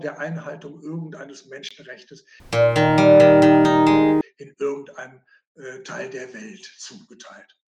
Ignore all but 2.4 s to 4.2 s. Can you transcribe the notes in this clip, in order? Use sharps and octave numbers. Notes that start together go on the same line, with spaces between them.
A#2
D#3
G3
D#3
D#3
D#4
G#3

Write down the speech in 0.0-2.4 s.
der Einhaltung irgendeines Menschenrechtes